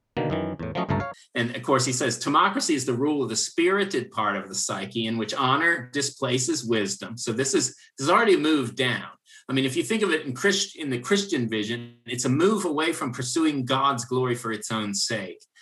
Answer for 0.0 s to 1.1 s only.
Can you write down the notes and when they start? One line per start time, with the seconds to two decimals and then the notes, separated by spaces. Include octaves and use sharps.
0.17 B2 D3 D#3 A#3
0.30 F#2 D#3 E3
0.59 E2 A2
0.75 F3 F#3 A3 C#4 D#5
0.89 G1 C#2 G2 A3 A5 A#5
1.00 C#5 F5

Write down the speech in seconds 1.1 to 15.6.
And of course, he says timocracy is the rule of the spirited part of the psyche in which honor displaces wisdom. So this is this is already moved down. I mean, if you think of it in, Christ, in the Christian vision, it's a move away from pursuing God's glory for its own sake